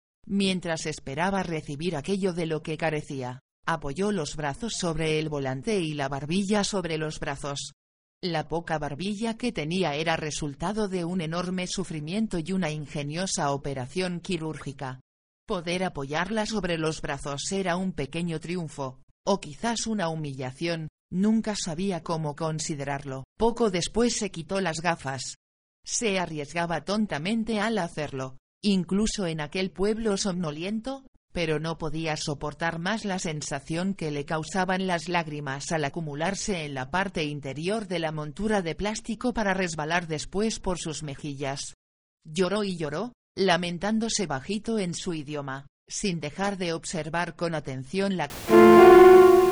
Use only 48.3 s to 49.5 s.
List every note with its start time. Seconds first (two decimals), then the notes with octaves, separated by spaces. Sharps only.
48.50 A3 F4
48.78 F#4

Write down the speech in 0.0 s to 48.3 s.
Mientras esperaba recibir aquello de lo que carecía, apoyó los brazos sobre el volante y la barbilla sobre los brazos. La poca barbilla que tenía era resultado de un enorme sufrimiento y una ingeniosa operación quirúrgica. Poder apoyarla sobre los brazos era un pequeño triunfo, o quizás una humillación, Nunca sabía cómo considerarlo. Poco después se quitó las gafas. Se arriesgaba tontamente al hacerlo, incluso en aquel pueblo somnoliento, pero no podía soportar más la sensación que le causaban las lágrimas al acumularse en la parte interior de la montura de plástico para resbalar después por sus mejillas. Lloró y lloró, lamentándose bajito en su idioma, sin dejar de observar con atención la